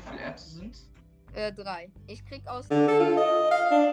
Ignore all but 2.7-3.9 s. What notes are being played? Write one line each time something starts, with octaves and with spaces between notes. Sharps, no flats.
D3
A4
F4
D#5
F5
D4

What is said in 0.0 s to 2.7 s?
viele Apps sind? Äh, drei. Ich krieg aus